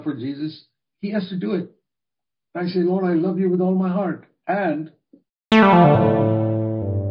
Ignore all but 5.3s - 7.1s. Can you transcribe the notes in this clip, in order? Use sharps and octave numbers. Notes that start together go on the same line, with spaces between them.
A3
G3
F3
D3
A2
G2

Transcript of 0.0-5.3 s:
for Jesus. He has to do it. I say, Lord, I love you with all my heart. And